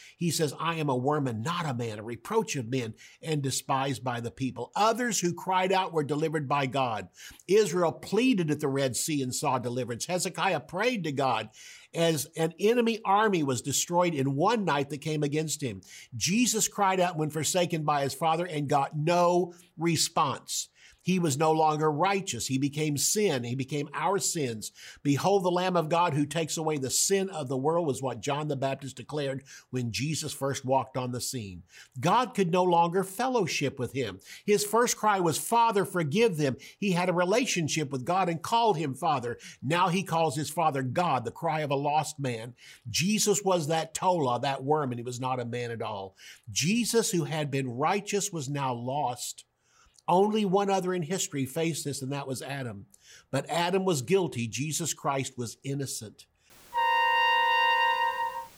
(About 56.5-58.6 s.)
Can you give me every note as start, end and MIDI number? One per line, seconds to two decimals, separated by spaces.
56.75 58.42 71
56.75 58.42 72
56.75 58.42 82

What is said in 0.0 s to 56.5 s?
He says, I am a worm and not a man, a reproach of men and despised by the people. Others who cried out were delivered by God. Israel pleaded at the Red Sea and saw deliverance. Hezekiah prayed to God as an enemy army was destroyed in one night that came against him. Jesus cried out when forsaken by his father and got no response. He was no longer righteous. He became sin. He became our sins. Behold the Lamb of God who takes away the sin of the world was what John the Baptist declared when Jesus first walked on the scene. God could no longer fellowship with him. His first cry was, Father, forgive them. He had a relationship with God and called him Father. Now he calls his Father God, the cry of a lost man. Jesus was that tola, that worm, and he was not a man at all. Jesus, who had been righteous, was now lost. Only one other in history faced this, and that was Adam. But Adam was guilty. Jesus Christ was innocent.